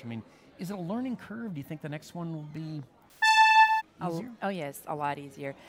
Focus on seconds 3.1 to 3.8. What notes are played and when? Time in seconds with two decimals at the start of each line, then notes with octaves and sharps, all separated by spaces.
3.22 A5